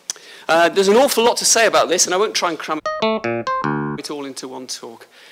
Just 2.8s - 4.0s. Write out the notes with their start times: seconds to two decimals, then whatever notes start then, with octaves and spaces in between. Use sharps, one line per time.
2.86 D#5
3.02 A3
3.24 A#2
3.47 C5
3.64 D2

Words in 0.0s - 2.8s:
Uh, there's an awful lot to say about this, and I won't try and cram